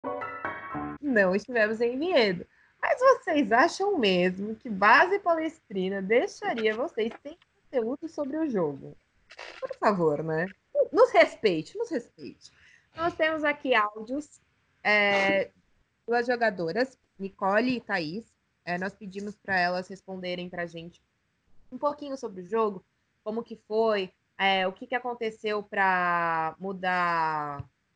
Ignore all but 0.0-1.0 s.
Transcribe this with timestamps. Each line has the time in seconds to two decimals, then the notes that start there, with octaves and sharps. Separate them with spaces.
0.04 C#4 B4 D5 F#5 C#6
0.21 E6 F6 A6 B6
0.45 C#6 E6 G6 G#6 A#6 C#7
0.70 D2 C6 E6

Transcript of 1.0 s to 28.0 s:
Não estivemos em Viedo. Mas vocês acham mesmo que Base Palestrina deixaria vocês sem conteúdo sobre o jogo? Por favor, né? Nos respeite, nos respeite. Nós temos aqui áudios é, duas jogadoras, Nicole e Thaís. É, nós pedimos para elas responderem para a gente um pouquinho sobre o jogo, como que foi, é, o que, que aconteceu para mudar